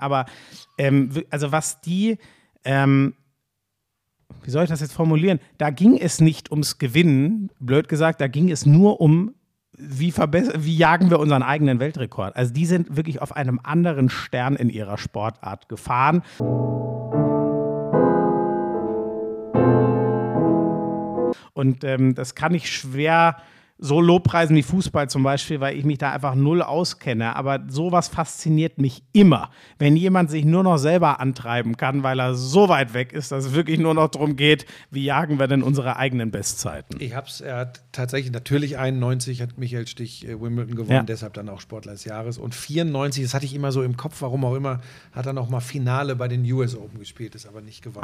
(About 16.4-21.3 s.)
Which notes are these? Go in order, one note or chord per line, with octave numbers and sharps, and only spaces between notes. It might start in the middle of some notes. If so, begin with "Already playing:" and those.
Already playing: B2 A3 D4 G#4
D3 A3 D4 A4
F3 G#3 C4 G#4 B4
A3 E4 A4
B2 G#3 C4 F4 A4
E3 G#3 B3
B3 F4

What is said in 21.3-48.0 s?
Und ähm, das kann ich schwer so lobpreisen wie Fußball zum Beispiel, weil ich mich da einfach null auskenne. Aber sowas fasziniert mich immer, wenn jemand sich nur noch selber antreiben kann, weil er so weit weg ist, dass es wirklich nur noch darum geht, wie jagen wir denn unsere eigenen Bestzeiten. Ich hab's, er hat tatsächlich natürlich 91 hat Michael Stich äh, Wimbledon gewonnen, Ja. deshalb dann auch Sportler des Jahres. Und 94, das hatte ich immer so im Kopf, warum auch immer, hat er noch mal Finale bei den US Open gespielt, ist aber nicht gewonnen.